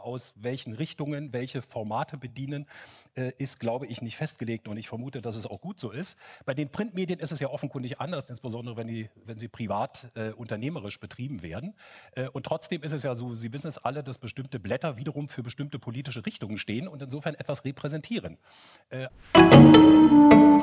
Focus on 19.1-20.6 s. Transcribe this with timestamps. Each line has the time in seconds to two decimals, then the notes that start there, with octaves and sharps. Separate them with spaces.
19.35 E4 F#4 G#5
19.52 D#2 D3 C#4 D#4
19.74 A4
20.09 D4
20.31 A3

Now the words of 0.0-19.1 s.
aus welchen Richtungen welche Formate bedienen, äh, ist, glaube ich, nicht festgelegt und ich vermute, dass es auch gut so ist. Bei den Printmedien ist es ja offenkundig anders, insbesondere wenn, die, wenn sie privat äh, unternehmerisch betrieben werden. Äh, und trotzdem ist es ja so, Sie wissen es alle, dass bestimmte Blätter wiederum für bestimmte politische Richtungen stehen und insofern etwas repräsentieren. Äh,